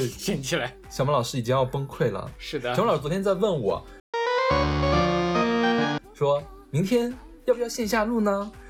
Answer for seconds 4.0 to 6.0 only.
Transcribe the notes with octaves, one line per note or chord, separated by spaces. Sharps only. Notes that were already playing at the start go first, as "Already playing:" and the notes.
A#4
B4
C5
D2 C#5
C#5
F3 D5
A#3 D#5
G5
D3 G#5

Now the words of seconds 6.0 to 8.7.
说明天要不要线下录呢？